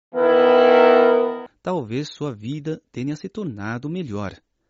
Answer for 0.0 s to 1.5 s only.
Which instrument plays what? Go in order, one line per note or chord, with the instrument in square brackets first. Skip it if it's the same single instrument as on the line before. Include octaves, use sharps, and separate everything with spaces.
[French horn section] D#3 E3 E4 [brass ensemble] B3 A#4